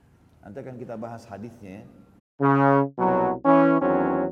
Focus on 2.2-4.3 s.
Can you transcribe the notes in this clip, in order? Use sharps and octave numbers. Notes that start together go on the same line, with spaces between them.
C#3
C2 B2 F#3
E3 C#4
E2 D#3 F#3 C4 C#4